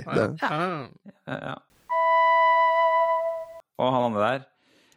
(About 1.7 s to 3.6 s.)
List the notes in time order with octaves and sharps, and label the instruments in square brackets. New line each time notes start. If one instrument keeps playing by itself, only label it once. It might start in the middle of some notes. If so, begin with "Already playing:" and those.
[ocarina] E5 [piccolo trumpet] B5